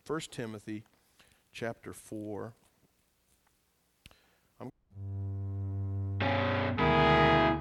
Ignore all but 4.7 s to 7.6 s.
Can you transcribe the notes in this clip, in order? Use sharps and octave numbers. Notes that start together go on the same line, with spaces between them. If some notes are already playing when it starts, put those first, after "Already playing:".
G2
B2 C#4
D2 B2 D#3 E4 G#4